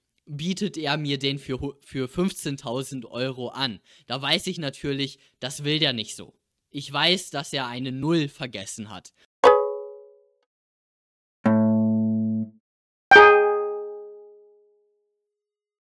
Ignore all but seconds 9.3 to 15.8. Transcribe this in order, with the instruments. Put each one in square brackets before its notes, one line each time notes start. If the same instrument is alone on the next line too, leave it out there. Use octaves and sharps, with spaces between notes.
[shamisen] G#4 B4 C#5
[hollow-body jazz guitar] A2
[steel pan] G#4 G5